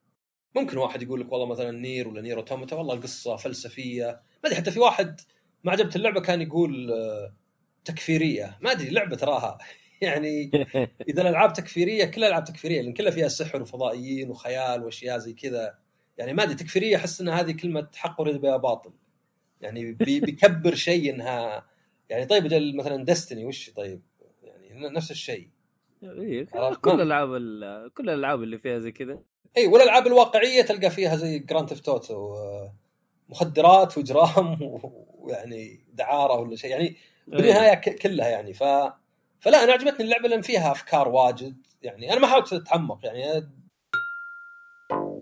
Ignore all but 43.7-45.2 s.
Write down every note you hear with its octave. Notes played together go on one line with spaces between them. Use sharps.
F6
G1 F3 B4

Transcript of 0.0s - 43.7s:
ممكن واحد يقول لك والله مثلا NieR ولا NieR Automata والله القصة فلسفية. ما أدري حتى في واحد ما عجبته اللعبة كان يقول آه، تكفيرية. ما أدري لعبة تراها. يعني إذا الألعاب تكفيرية كلها العاب تكفيرية لأن كلها فيها سحر وفضائيين وخيال وأشياء زي كذا. يعني ما أدري تكفيرية أحس إن هذه كلمة حق اريد بها باطل. يعني بي- بيكبر شيء إنها يعني طيب مثلا Destiny وش طيب؟ يعني نفس الشيء. إيه،؟ كل الألعاب ال- كل الألعاب اللي فيها زي كذا. اي والألعاب الواقعية تلقى فيها زي Grand Theft Auto مخدرات واجرام ويعني دعارة ولا شيء. يعني بالنهاية ك- كلها يعني. ف فلا أنا عجبتني اللعبة لأن فيها أفكار واجد يعني أنا ما حاولت أتعمق يعني